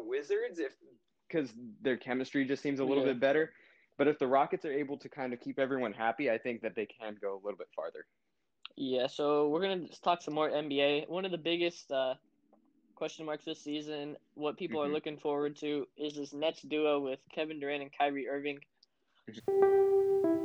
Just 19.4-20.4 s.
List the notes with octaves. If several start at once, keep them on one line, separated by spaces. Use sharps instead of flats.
G4
G4
E4